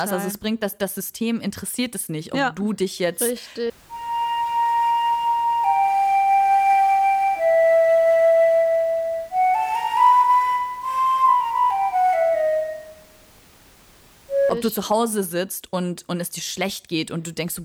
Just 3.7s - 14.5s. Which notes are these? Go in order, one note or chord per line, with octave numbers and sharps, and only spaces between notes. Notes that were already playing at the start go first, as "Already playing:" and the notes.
A#5
G5
E5
F#5
A5
A#5
B5
B5
C6
B5
A#5
B5
G5
F#5
E5
D#5
C#5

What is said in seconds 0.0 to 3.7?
total. Also es bringt das, das System interessiert es nicht, ob Ja. du dich jetzt, Richtig.